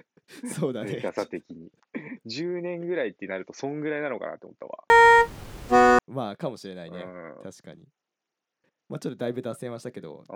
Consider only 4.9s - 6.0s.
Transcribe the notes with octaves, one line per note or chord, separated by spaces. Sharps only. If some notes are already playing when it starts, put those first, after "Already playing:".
Already playing: A#4
B3 F#4